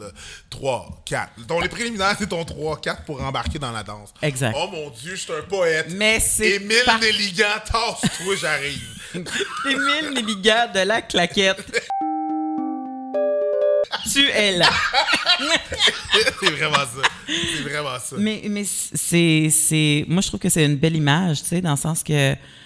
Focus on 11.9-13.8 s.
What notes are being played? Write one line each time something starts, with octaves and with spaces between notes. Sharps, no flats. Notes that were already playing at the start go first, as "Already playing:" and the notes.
Already playing: G5
D#4
D#4
C4
C4
G#4 D5
G#4
C5
D5